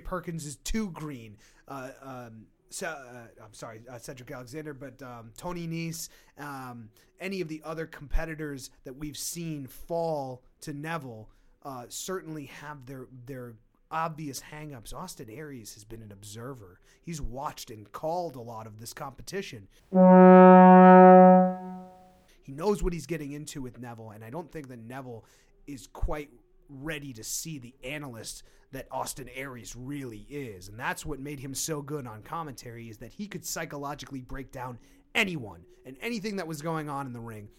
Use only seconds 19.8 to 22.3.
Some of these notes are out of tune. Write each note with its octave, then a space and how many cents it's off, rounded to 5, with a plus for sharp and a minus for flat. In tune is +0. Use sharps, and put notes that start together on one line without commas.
F#3 -10